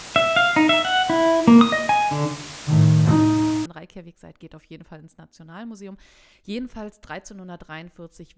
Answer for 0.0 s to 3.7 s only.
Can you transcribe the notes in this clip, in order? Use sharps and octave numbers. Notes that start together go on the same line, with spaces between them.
E5
F5
D#4
E5
F#5
E4
A#3
D#6
D#5
G#5
D3
A2 D#3
D#4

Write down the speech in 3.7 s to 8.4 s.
in Reykjavik seid, geht auf jeden Fall ins Nationalmuseum. Jedenfalls 1343